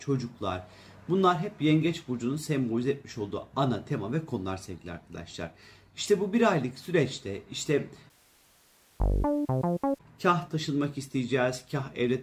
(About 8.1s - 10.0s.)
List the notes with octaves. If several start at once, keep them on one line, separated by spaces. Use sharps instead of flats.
G1
D4
C3
F3
C#4